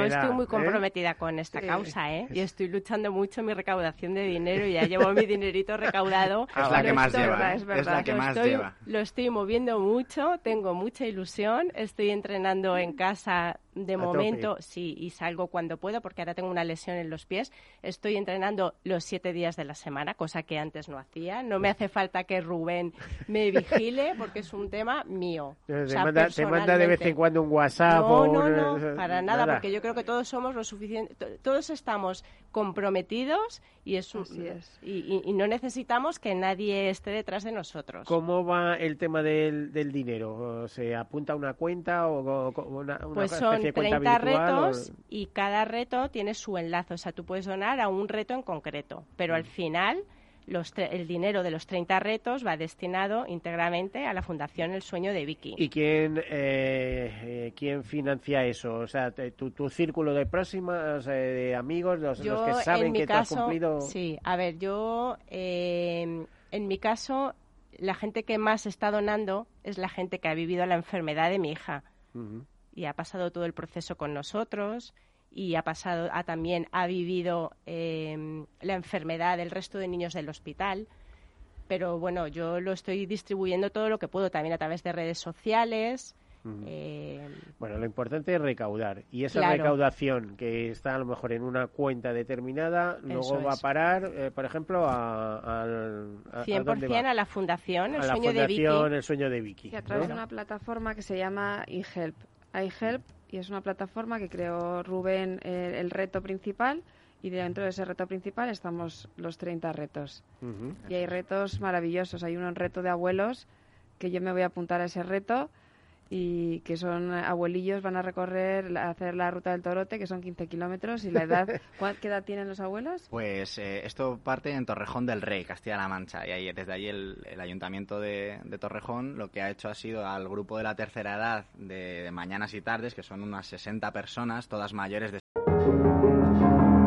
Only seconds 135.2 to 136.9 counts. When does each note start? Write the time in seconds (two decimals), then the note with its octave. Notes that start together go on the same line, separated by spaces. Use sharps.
135.36 A#4
135.47 E2 G#4
135.66 C#3 G#3
135.84 E2
136.03 C#3 G#3
136.21 E1
136.41 D#2 C#3
136.59 E1